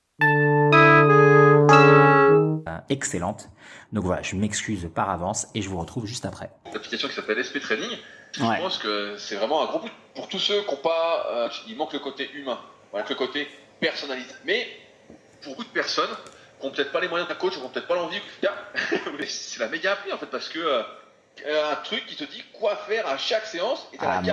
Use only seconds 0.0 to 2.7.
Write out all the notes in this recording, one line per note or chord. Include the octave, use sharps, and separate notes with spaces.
D3 A5
E4 D#6
G#4
C#4 G#4 E6
D#3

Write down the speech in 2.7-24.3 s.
excellente. Donc voilà, je m'excuse par avance et je vous retrouve juste après. L'application qui s'appelle SP Training. Je pense que c'est vraiment un gros but pour tous ceux qui n'ont pas, il manque le côté humain, voilà, le côté personnalisé. Mais pour beaucoup de personnes qui n'ont peut-être pas les moyens d'un coach, qui n'ont peut-être pas l'envie, c'est la méga appli en fait parce que euh, un truc qui te dit quoi faire à chaque séance et t'as ah, la